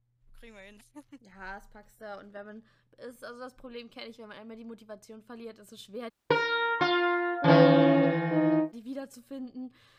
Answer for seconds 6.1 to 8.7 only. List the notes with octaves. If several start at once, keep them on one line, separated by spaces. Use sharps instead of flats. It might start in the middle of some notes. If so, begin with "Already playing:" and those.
A#4
F4
D#3 E3 C#4
D#4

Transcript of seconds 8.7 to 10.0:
die wiederzufinden.